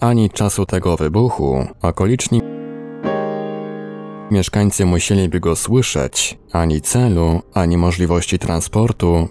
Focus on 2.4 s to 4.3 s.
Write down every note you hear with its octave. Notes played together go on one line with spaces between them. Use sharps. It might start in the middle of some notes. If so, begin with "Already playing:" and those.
Already playing: D#3 A#3 C#4
D#3 G#3 D#4 G4 C#5